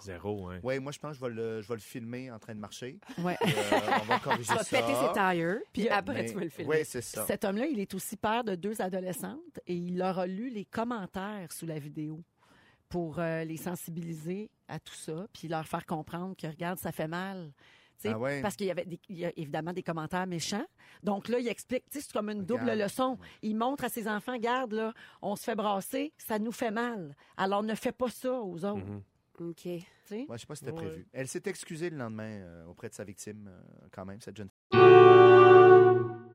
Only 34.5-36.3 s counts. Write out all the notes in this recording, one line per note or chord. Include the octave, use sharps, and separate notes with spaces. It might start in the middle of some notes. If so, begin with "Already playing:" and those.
A#2 D3 F#4 G4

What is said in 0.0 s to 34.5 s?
Zéro, hein. Oui, moi, je pense que je vais le, je vais le filmer en train de marcher. Ouais. Euh, on va corriger Tu vas ça. péter ses tires, puis Mais- après, tu vas le filmer. Oui, c'est ça. Cet homme-là, il est aussi père de deux adolescentes et il leur a lu les commentaires sous la vidéo pour euh, les sensibiliser à tout ça, puis leur faire comprendre que, regarde, ça fait mal. Tu sais, Ah ouais. Parce qu'il y avait des- il y a évidemment des commentaires méchants. Donc là, il explique, tu sais, c'est comme une double Regarde. leçon. Il montre à ses enfants, regarde, là, on se fait brasser, ça nous fait mal. Alors ne fais pas ça aux autres. OK. Tu sais? Moi, je sais pas si c'était Ouais. prévu. Elle s'est excusée le lendemain euh, auprès de sa victime, euh, quand même, cette jeune